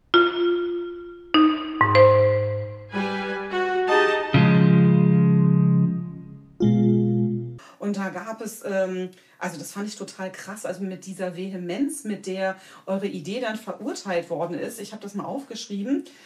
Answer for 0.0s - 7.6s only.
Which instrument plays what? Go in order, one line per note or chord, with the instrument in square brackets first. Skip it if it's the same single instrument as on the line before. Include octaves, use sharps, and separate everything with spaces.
[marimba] F4
D#4
G#2
C5
[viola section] G3 B4 G#5
F#4
D#4 G4 G#4 D#5 A5
[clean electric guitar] C#3 F3 G#3
[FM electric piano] B2 G#3 F4